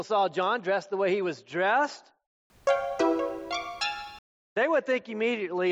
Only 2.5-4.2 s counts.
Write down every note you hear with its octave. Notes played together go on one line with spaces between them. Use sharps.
C#5 F5 G5
E4 G4 B4 E5
C#5
F5 C#6 D6
G#5 E6 F6 A6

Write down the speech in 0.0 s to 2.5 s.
saw John dressed the way he was dressed,